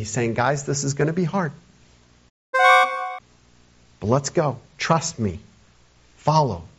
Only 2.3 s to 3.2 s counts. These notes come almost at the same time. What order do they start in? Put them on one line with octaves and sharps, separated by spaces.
C5 F#5 C#6 D6